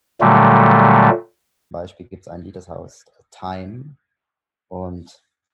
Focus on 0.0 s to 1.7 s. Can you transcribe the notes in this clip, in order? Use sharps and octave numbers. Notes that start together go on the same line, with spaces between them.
A#2 D3 F#3 G3 A3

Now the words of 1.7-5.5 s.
Beispiel gibt es ein Lied, das heißt Time und